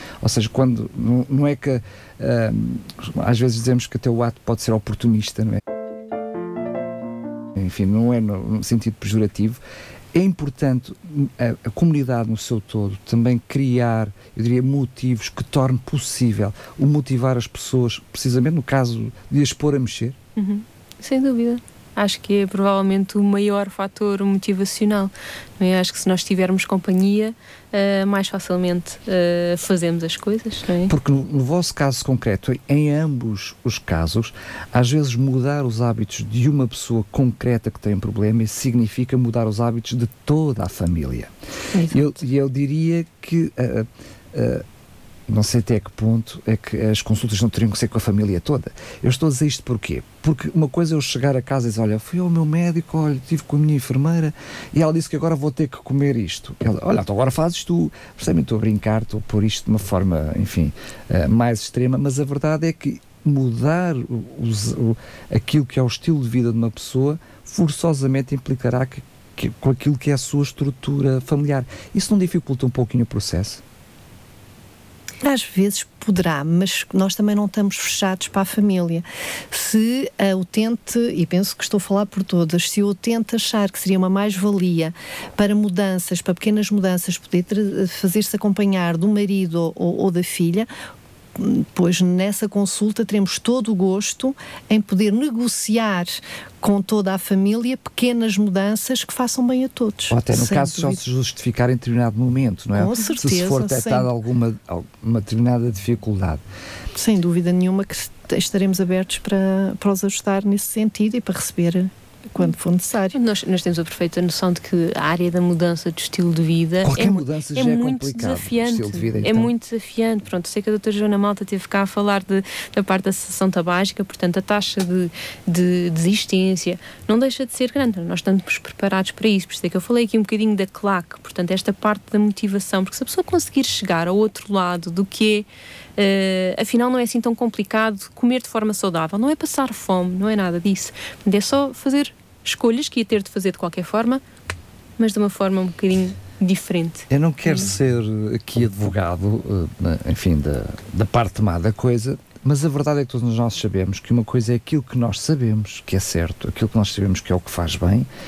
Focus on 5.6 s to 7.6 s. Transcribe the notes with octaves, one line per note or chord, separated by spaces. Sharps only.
A3 C5 E5
A3
A3 D5 F5
F3
A#2 E5
D5
A#2 C5 E5
A#2
D4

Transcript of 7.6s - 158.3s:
enfim, não é no sentido pejorativo, é importante a, a, comunidade no seu todo também criar, eu diria, motivos que tornem possível o motivar as pessoas, precisamente no caso de as pôr a mexer? Uhum. Sem dúvida acho que é provavelmente o maior fator motivacional. É? Acho que se nós tivermos companhia, uh, mais facilmente uh, fazemos as coisas. É? Porque no, no, vosso caso concreto, em ambos os casos, às vezes mudar os hábitos de uma pessoa concreta que tem um problema significa mudar os hábitos de toda a família. E eu, eu, diria que. Uh, não sei até que ponto é que as consultas não teriam que ser com a família toda. Eu estou a dizer isto porquê? Porque uma coisa é eu chegar a casa e dizer, olha, fui ao meu médico, olha, estive com a minha enfermeira e ela disse que agora vou ter que comer isto. Ela, olha, então agora fazes tu. Percebem? Estou a brincar, estou a pôr isto de uma forma, enfim, uh, mais extrema, mas a verdade é que mudar o, aquilo que é o estilo de vida de uma pessoa forçosamente implicará que, que, com aquilo que é a sua estrutura familiar. Isso não dificulta um pouquinho o processo? Às vezes poderá, mas nós também não estamos fechados para a família. Se a utente, e penso que estou a falar por todas, se o utente achar que seria uma mais-valia para mudanças, para pequenas mudanças, poder fazer-se acompanhar do marido ou, ou da filha, pois nessa consulta teremos todo o gosto em poder negociar com toda a família pequenas mudanças que façam bem a todos. Ou até no caso dúvida. só se justificar em determinado momento, não é? Com certeza. Se for detectada alguma, alguma determinada dificuldade. Sem dúvida nenhuma que estaremos abertos para, para os ajustar nesse sentido e para receber quando for necessário. Nós, nós temos a perfeita noção de que a área da mudança de estilo de vida Qualquer é, mudança já é é muito complicado, desafiante. estilo de vida, É então. muito desafiante. Pronto, sei que a doutora Joana Malta teve cá a falar de, da parte da sessão tabágica, portanto, a taxa de, de desistência não deixa de ser grande. Nós estamos preparados para isso. Por isso é que eu falei aqui um bocadinho da claque, portanto, esta parte da motivação, porque se a pessoa conseguir chegar ao outro lado do que é, eh, afinal, não é assim tão complicado comer de forma saudável, não é passar fome, não é nada disso. É só fazer escolhas que ia ter de fazer de qualquer forma, mas de uma forma um bocadinho diferente. Eu não quero ser aqui advogado, eh, enfim, da, da parte má da coisa, mas a verdade é que todos nós sabemos que uma coisa é aquilo que nós sabemos que é certo, aquilo que nós sabemos que é o que faz bem,